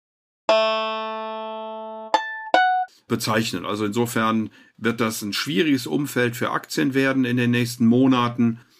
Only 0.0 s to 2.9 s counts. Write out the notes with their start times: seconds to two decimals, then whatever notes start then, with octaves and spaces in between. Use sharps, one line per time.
0.49 A3
2.14 A5
2.54 F#5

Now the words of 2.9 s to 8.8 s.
bezeichnen. Also insofern wird das ein schwieriges Umfeld für Aktien werden in den nächsten Monaten.